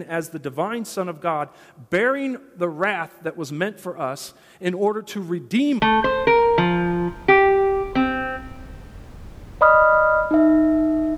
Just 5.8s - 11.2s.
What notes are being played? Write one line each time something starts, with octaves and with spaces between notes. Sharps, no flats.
A3
C5
A#4
F3
G4
C4
D5 D#5 B5 D#6 F6
D#4 E5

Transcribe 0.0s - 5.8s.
as the divine Son of God, bearing the wrath that was meant for us in order to redeem